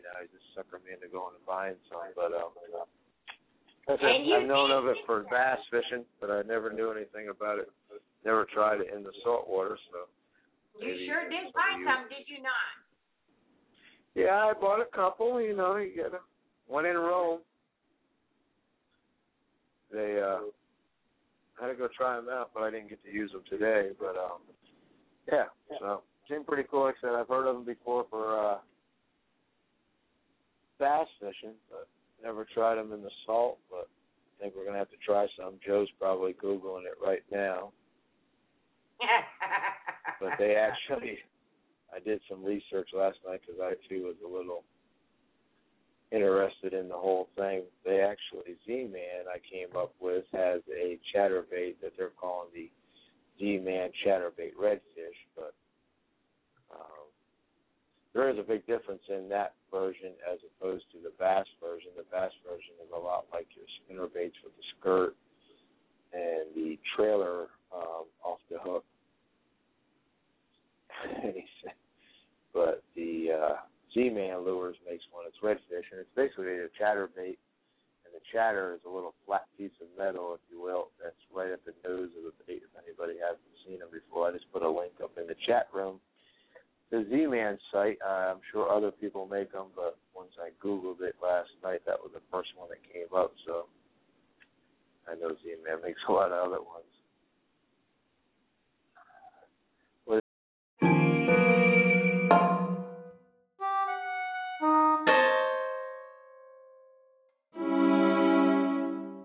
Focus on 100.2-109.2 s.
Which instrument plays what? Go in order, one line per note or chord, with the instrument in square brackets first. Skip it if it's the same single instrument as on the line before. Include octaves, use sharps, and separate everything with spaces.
[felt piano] D#3 F3 [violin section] A#3 D7 [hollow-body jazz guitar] C#4 G4 G#5
[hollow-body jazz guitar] F3 F#3 [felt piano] B3
[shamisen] F4
[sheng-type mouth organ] G4
F#5
D#4
[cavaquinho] C5 C#5 D#5 A5
[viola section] G3 C#4 E4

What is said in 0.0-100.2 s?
now. He's just sucking me into going and buying some. But um, I said, And you I've known of it for bass fishing, but I never knew anything about it. Never tried it in the saltwater, so. You sure did buy some, did you not? Yeah, I bought a couple. You know, you get a one in Rome. They uh I had to go try them out, but I didn't get to use them today. But um, yeah, so seemed pretty cool. Like I said, I've heard of them before for uh bass fishing, but never tried them in the salt. But I think we're gonna have to try some. Joe's probably googling it right now. But they actually, I did some research last night because I too was a little interested in the whole thing. They actually, Z-Man I came up with has a chatterbait that they're calling the Z-Man chatterbait redfish, but um, there is a big difference in that version as opposed to the bass version. The bass version is a lot like your spinner baits with the skirt and the trailer um, off the hook. but the uh, Z-Man lures makes one. It's redfish, and it's basically a chatterbait. And the chatter is a little flat piece of metal, if you will, that's right at the nose of the bait. If anybody hasn't seen them before, I just put a link up in the chat room. The Z-Man site, uh, I'm sure other people make them, but once I googled it last night, that was the first one that came up. So I know Z-Man makes a lot of other ones. What